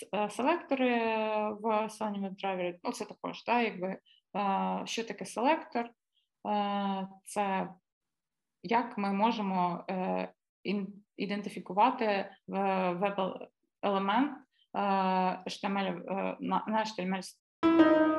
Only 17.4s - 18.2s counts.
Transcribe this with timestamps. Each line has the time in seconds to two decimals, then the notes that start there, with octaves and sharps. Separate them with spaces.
17.63 E4
17.79 D#4